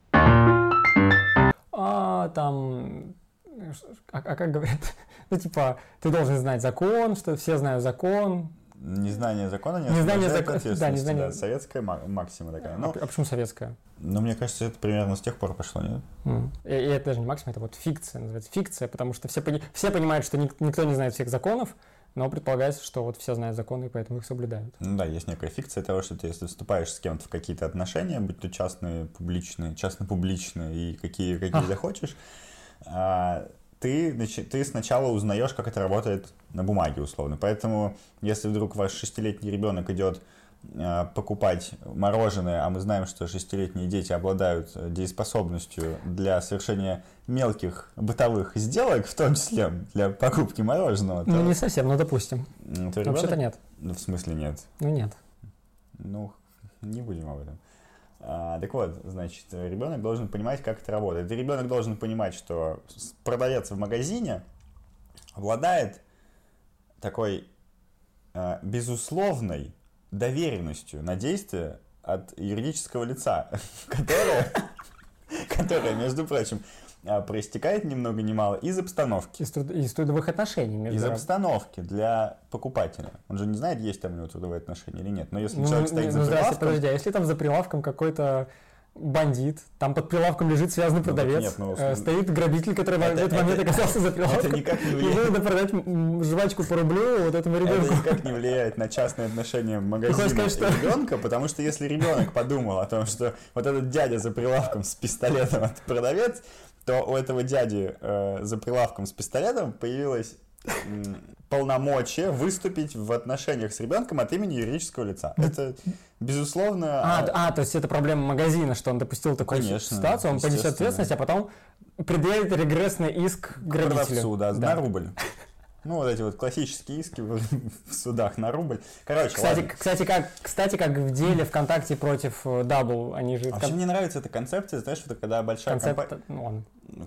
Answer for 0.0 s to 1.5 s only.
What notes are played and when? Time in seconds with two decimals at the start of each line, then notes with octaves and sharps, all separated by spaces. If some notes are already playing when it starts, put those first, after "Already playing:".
0.14 D#2
0.26 A#2
0.46 F4
0.71 E6
0.85 C7
0.96 G2
1.11 A6
1.36 C2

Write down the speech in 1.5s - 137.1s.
а, там, э, а, а как говорят, ну типа, ты должен знать закон, что все знают закон. Незнание закона не Незнание закона, да, незнание- да, советская ма- максима такая. а, Ну, а почему советская? но мне кажется, это примерно с тех пор пошло, нет? М. И, и это даже не максимум, это вот фикция, называется фикция, потому что все, пони- все понимают, что ник- никто не знает всех законов, но предполагается, что вот все знают законы, и поэтому их соблюдают. Ну да, есть некая фикция того, что ты, если вступаешь с кем-то в какие-то отношения, будь то частные, публичные, частно-публичные и какие, какие А. захочешь, а, ты, ты сначала узнаешь, как это работает на бумаге, условно. Поэтому, если вдруг ваш шестилетний ребенок идет а, покупать мороженое, а мы знаем, что шестилетние дети обладают э, дееспособностью для совершения мелких бытовых сделок, в том числе для покупки мороженого, то, Ну не совсем, ну допустим. Вообще-то ребенок- нет. Ну, в смысле нет. Ну нет. Ну, не будем об этом. А, так вот, значит, ребенок должен понимать, как это работает. И ребенок должен понимать, что продавец в магазине обладает такой а, безусловной доверенностью на действие от юридического лица, которое, которое, между прочим, проистекает ни много ни мало из обстановки. Из, труд- из трудовых отношений между Из обстановки для покупателя. Он же не знает, есть там у него трудовые отношения или нет. Но если Ну, человек стоит ну, за здрасте, прилавком, подожди, а если там за прилавком какой-то бандит, там под прилавком лежит связанный Ну, продавец, нет, ну, э, стоит грабитель, который в Это- этот момент это- оказался за прилавком, это не и надо продать жвачку по рублю вот этому ребенку. Это никак не влияет на частные отношения магазина сказать, что- ребенка, потому что если ребенок подумал о том, что вот этот дядя за прилавком с пистолетом это продавец, то у этого дяди э, за прилавком с пистолетом появилась полномочия выступить в отношениях с ребенком от имени юридического лица. Это, безусловно... А, а, то есть это проблема магазина, что он допустил такую Конечно, ситуацию, он понесет ответственность, а потом предъявит регрессный иск грабителю. Продавцу, да, да, на рубль. Ну, вот эти вот классические иски в, судах на рубль. Короче, кстати, ладно. кстати, как, кстати, как в деле ВКонтакте против Double, они же... А вообще мне нравится эта концепция, знаешь, что когда большая Концепт, компания... ну.